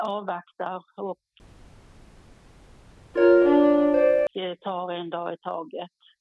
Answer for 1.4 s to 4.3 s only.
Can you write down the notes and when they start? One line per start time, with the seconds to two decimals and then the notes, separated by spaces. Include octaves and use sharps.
3.15 F4 A#4 C#5
3.45 D4
3.94 C5 D5